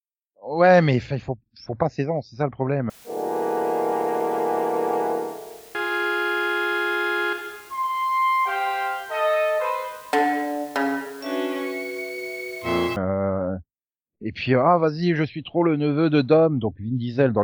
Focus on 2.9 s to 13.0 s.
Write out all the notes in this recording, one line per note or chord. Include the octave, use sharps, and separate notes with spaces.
B2 D3 E3 G3 G#3 A#3
F4 G#4
C6
G4 C5 F5 G5
A4 D#5
B4 C5
D3
C#3
C#4 D4 F#4 B4 E5
C#7
F2 A#2 E5 C6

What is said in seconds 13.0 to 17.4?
euh. Et puis, ah, vas-y, je suis trop le neveu de Dom, donc Vin Diesel dans